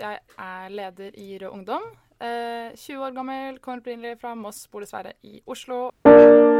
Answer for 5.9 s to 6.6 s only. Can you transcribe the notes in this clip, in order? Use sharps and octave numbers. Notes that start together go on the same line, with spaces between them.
A#3 D4